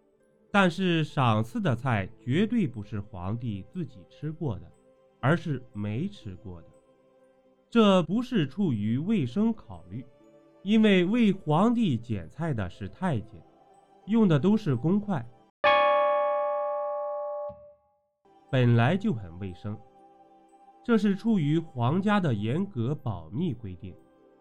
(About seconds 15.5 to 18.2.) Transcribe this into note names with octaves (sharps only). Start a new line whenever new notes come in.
D5 G#5 C#6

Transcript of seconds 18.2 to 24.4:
本来就很卫生。这是出于皇家的严格保密规定，